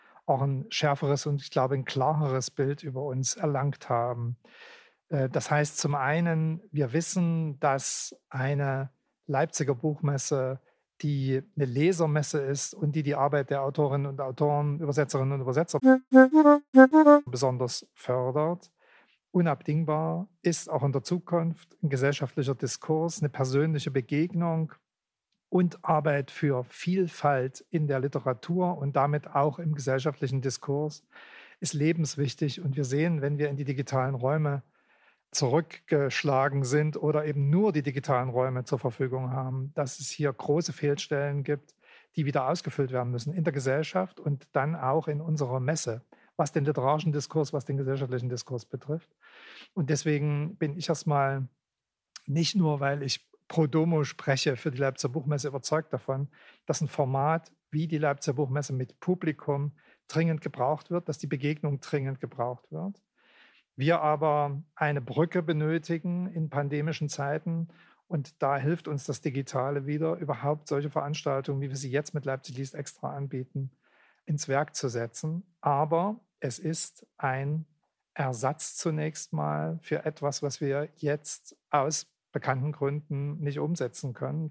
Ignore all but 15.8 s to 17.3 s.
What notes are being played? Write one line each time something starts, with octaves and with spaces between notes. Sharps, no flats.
C4
C4
D#4
D4
C4
D#4
D4